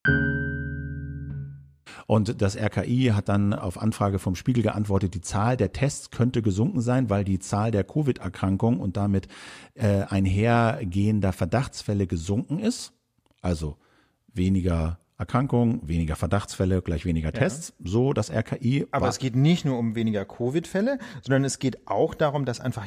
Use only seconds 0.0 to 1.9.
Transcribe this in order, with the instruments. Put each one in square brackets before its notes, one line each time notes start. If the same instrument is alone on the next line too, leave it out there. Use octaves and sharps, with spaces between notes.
[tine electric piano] D#2 C#3 F#6 G6